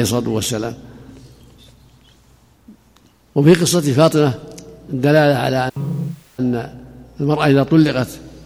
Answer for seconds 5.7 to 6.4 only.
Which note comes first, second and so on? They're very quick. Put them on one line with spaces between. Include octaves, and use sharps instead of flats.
C#3 F3 E3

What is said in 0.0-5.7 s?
الصلاة والسلام. وفي قصة فاطمة الدلالة على